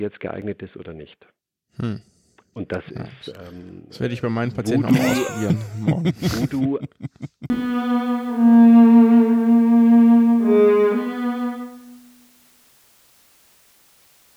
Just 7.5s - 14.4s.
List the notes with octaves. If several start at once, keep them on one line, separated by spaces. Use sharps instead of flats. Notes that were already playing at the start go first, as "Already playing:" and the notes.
Already playing: B3
A#3
A#3
G#3
B3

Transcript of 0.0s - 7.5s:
jetzt geeignet ist oder nicht. Hm. Und das ja, ist. Ähm, das werde ich bei meinen Patienten Voodoo, auch ausprobieren. Morgen. Voodoo